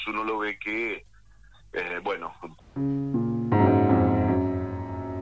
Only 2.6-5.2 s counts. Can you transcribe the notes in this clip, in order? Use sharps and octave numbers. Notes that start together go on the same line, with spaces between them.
C#3
A#2
G#2
F#2
G#2
F2
F#2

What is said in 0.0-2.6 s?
uno lo ve que, eh, bueno,